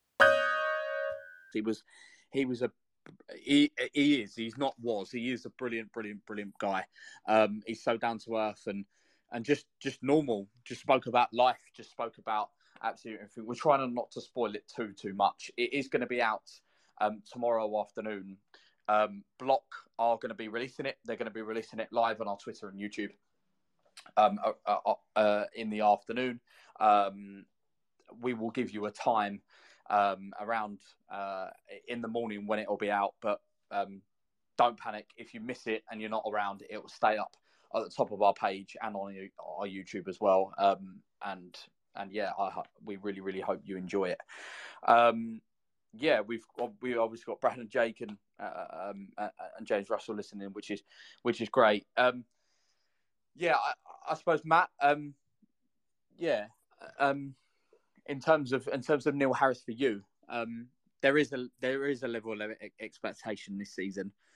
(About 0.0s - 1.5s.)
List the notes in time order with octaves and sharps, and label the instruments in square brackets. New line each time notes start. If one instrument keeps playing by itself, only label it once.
[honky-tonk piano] C#5 D#5 D#6 F#6 G6